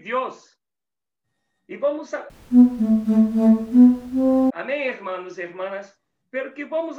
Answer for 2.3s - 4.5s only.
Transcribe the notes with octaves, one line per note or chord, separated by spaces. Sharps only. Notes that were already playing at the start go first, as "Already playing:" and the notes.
B3
A3
A3
A3
B3
C4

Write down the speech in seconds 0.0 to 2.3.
Deus. E vamos, a,